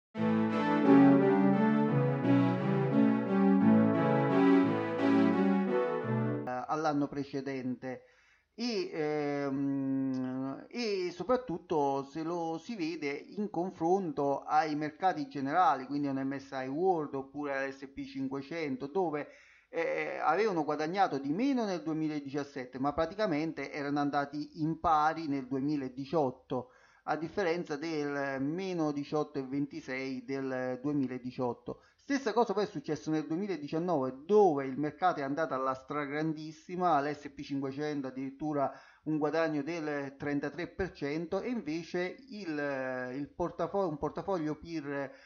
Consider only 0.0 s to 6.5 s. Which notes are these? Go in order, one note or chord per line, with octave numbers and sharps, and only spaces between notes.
A2 E3 A3
E3 A3 D4 A4
C#3 F#3 A3 C#4 G4
C#3 G3 D4 G4
D3 A3 D4 A4
C#3 E3 B3
B2 F#3 C#4 E4
C#3 E3 G3
B2 A3 C#4
G3 C#4 G4
A2 E3 A3 C#4
C#3 E3 A3 C#4 E4
F#3 C#4 E4 G4
A2 E3 B3
A2 F#3 C#4 E4 G4
G3 C#4 F#4
E3 B3 F#4 A4
B2 A3 D4